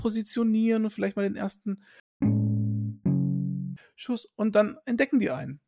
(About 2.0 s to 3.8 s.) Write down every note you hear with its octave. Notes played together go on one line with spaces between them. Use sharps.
A2 G#3 C#4
C#3 F#3 C#4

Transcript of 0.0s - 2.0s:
positionieren und vielleicht mal den ersten